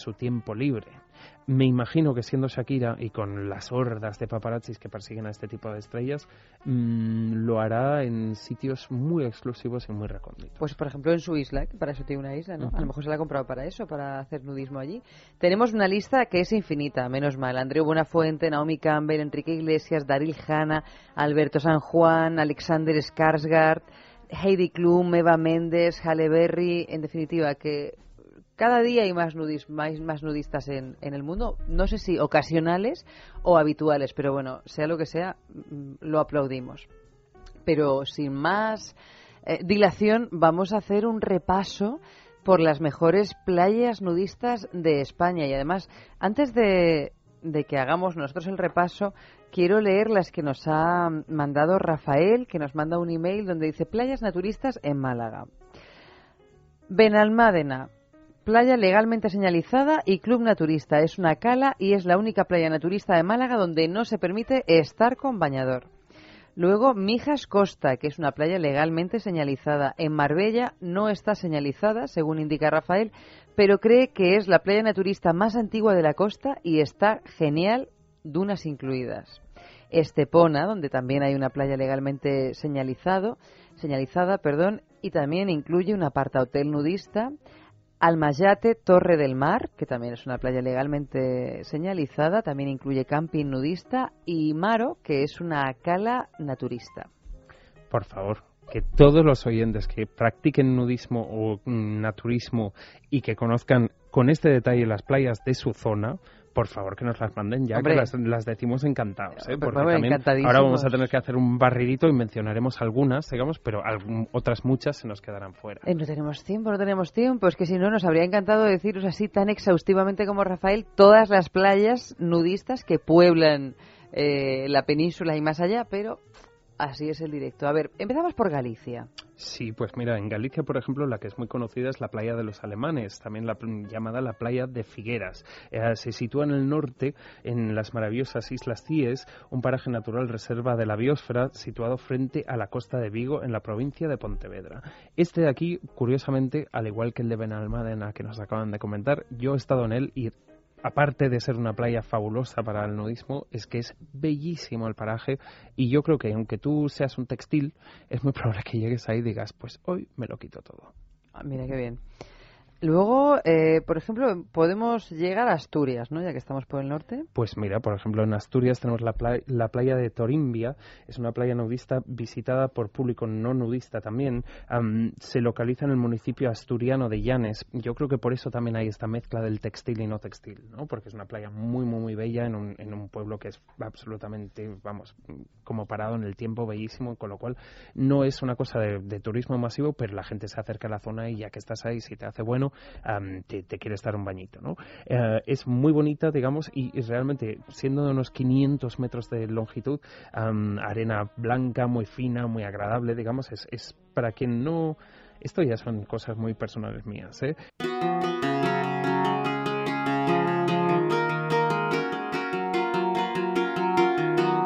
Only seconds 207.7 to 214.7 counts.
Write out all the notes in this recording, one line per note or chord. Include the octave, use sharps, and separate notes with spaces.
B3 F#4
F3
B3 F#4
C#3
F#3 C#4
C#3
F#3 C#4
G#3
C#4 G#4
G#3
C#4 G#4
C#3
F3 G#3
C#3
F3 G#3
D#3
A#3 D#4 A#4
D#3
A#3 D#4 A#4
G#3
C#4 F#4 A#4
G#3
C#4 F#4 A#4
F#3
A#3 F4 B4
F#3
A#3 F4 B4
F#3
C#4 F4 A#4
F#3
C#4 F4 A#4
D#3
F#3 B3 F#4